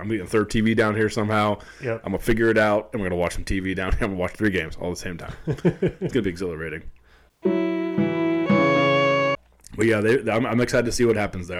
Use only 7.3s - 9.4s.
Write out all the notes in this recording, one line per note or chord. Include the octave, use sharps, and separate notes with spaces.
F#3 E4
E3 E4
E3 C#5
C#3
C#3